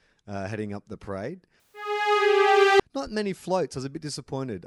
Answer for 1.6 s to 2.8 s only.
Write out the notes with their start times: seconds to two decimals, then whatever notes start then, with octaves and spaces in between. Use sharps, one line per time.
1.74 G#4
2.12 G4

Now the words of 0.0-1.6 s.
uh, heading up the parade.